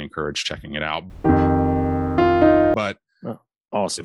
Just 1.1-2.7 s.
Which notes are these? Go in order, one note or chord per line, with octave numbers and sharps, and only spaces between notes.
F2 D#3 G4
F4
D#4